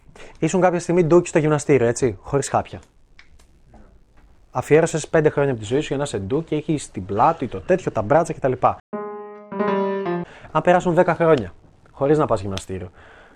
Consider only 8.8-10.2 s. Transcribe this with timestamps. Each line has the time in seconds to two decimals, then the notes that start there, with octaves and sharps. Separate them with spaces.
8.93 G#3
9.52 G3
9.59 G#3
9.68 G3
10.06 F3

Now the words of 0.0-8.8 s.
ήσουν κάποια στιγμή ντούκι στο γυμναστήριο, έτσι, χωρίς χάπια. Αφιέρωσες 5 χρόνια από τη ζωή σου για να είσαι ντου και έχεις την πλάτη, το τέτοιο, τα μπράτσα κτλ.